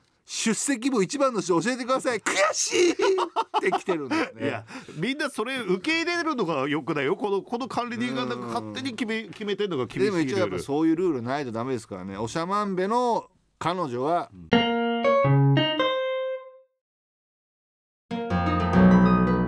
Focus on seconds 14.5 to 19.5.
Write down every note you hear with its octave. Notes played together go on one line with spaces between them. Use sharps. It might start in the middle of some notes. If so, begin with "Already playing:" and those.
A#3
C#5
C#3
D#4
C5
A#3
F2
D#4
A3
B1
B5
D#6
B4